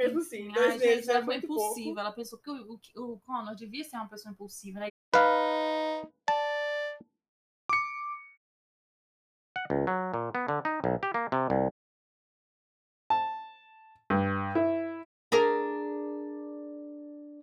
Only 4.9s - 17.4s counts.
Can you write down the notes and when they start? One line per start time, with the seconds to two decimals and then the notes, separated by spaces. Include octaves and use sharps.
5.14 D#4 B4 F5
6.28 D5 A5
7.69 D6 C#7
9.56 F#5
9.70 C#2
9.87 F#3
10.14 A#2
10.35 B3
10.48 D3
10.65 D#4
10.84 B1
11.03 G4
11.14 A#3
11.32 C3
11.50 C2
13.10 A5
14.10 G2
14.55 E4
15.32 D4 G#4 A#4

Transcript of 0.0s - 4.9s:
Mesmo assim, Ai, dois gente, meses é ela foi impulsiva. pouco. Ela pensou que o, o, o Connor devia ser uma pessoa impulsiva, né?